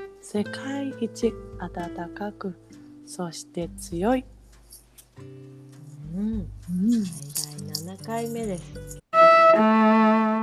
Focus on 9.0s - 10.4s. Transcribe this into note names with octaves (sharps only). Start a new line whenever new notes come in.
E5
A3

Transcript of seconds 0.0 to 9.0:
世界一温かく、そして強い。うん、うん、最大7回目です。